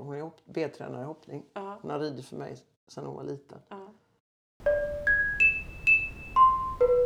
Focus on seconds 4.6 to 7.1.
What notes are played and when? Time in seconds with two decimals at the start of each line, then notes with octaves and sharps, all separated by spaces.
4.66 D5
5.07 G#6
5.40 E7
5.87 E7
6.36 C6
6.81 B4